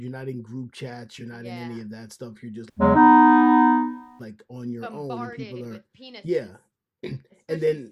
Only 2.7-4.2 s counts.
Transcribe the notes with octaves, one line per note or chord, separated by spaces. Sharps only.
E2 C#3 F#3 G#3
B3 D#4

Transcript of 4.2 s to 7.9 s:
like on your Bombarded own people are yeah and then